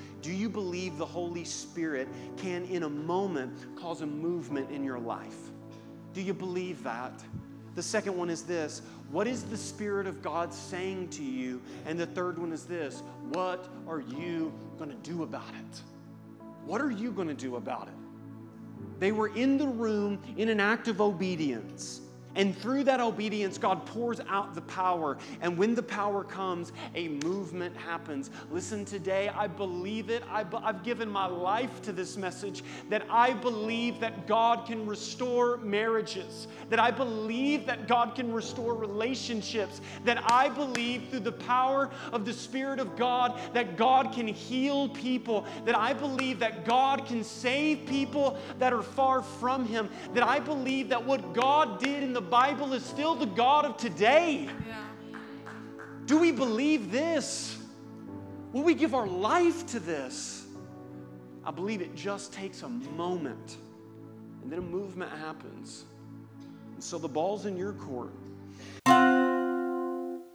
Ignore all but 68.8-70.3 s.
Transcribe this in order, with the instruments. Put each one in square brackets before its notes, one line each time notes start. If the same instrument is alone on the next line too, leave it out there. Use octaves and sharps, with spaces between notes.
[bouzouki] C4 F4 F#5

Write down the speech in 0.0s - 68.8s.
Do you believe the Holy Spirit can, in a moment, cause a movement in your life? Do you believe that? The second one is this What is the Spirit of God saying to you? And the third one is this What are you going to do about it? What are you going to do about it? They were in the room in an act of obedience. And through that obedience, God pours out the power. And when the power comes, a movement happens. Listen, today, I believe it. I have given my life to this message that I believe that God can restore marriages, that I believe that God can restore relationships, that I believe through the power of the Spirit of God that God can heal people, that I believe that God can save people that are far from Him, that I believe that what God did in the the Bible is still the God of today. Yeah. Do we believe this? Will we give our life to this? I believe it just takes a moment and then a movement happens. And so the ball's in your court.